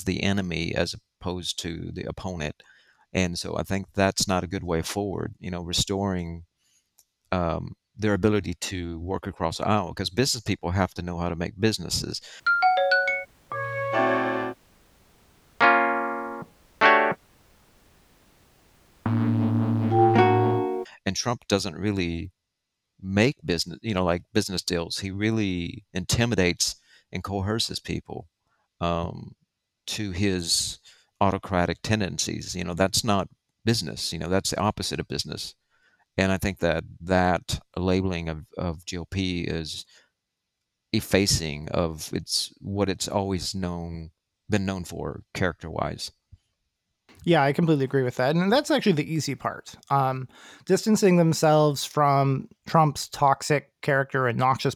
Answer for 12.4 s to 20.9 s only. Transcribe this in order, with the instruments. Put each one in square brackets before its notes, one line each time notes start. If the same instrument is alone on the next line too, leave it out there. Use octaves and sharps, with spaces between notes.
[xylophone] F6
F#5
C#5
F#6
C#7
[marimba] A#2 [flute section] C#5
[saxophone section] A2 D5 [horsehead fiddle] C4 F#4 [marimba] E5 G5
[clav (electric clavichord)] A#3 C#4 F4
A3 D4 F#4 G4 C#5
[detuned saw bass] A2 [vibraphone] A#3 D4
[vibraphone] F4 A4 G5
[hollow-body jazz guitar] A#3 F#4 [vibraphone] D4 A5